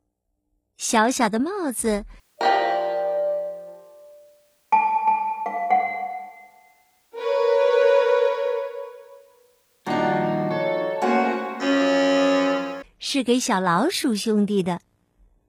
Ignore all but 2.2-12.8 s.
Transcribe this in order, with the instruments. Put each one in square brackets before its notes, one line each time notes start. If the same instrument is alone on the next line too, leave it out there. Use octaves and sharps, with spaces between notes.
[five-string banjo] F3 G4 A#4 [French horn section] D5
[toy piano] A5
A5
F5
F#5
[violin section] A#4 B4 C#5
[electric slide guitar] G2 A#2 D#3 [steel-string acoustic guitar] F3 D#4 [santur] D4 F#4 A#5
[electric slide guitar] A4 [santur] C#5
[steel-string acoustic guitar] A3 F#5 [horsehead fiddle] A#3 F#4 [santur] C#4 C5 G#5
[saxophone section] F#2 F3 C#4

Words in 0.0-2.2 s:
小小的帽子